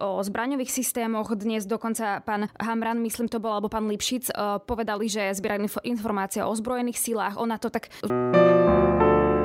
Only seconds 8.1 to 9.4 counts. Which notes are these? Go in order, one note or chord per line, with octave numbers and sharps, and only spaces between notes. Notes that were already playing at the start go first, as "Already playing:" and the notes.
Already playing: B2
F3 D5
D2
D3 A4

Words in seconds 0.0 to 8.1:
o zbraňových systémoch. Dnes dokonca pán Hamran, myslím to bol, alebo pán Lipšic, o, povedali, že zbierajú informácie o ozbrojených silách. Ona to tak,